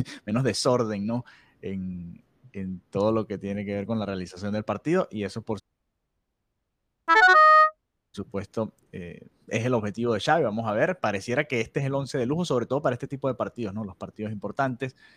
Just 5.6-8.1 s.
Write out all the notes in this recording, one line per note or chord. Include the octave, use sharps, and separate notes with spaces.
E4
A4
F#5
F#4
D#5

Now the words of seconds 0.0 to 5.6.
menos desorden, ¿no? En, en todo lo que tiene que ver con la realización del partido y eso por